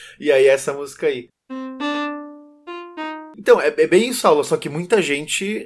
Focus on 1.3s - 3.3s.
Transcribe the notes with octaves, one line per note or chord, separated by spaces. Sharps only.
C4
D4
F4
D#4